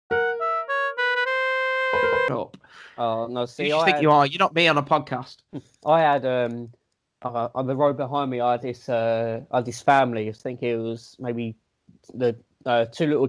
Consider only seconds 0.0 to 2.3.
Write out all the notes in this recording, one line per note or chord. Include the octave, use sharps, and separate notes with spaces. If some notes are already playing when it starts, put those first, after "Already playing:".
A#4 F#5
E5
C#5
B4
B4
C5
B4
A#4
B4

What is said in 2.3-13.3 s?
up. Oh no, see, you I think had, you are. You're not me on a podcast. I had um uh, on the road behind me. I had this uh I had this family. I think it was maybe the uh, two little